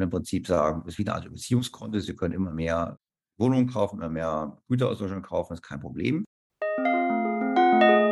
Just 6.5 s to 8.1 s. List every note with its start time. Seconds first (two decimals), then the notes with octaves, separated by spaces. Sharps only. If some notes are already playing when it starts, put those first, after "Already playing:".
6.62 G#4 D#5
6.78 C4
6.85 F5
6.94 F4
7.10 A3
7.25 G#4
7.41 C4
7.56 F4 F#5
7.72 A3
7.81 D#5
7.89 G#4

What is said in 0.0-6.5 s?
im Prinzip sagen, es ist wie eine Art Beziehungskonto, sie können immer mehr Wohnungen kaufen, immer mehr Güter aus Deutschland kaufen, ist kein Problem.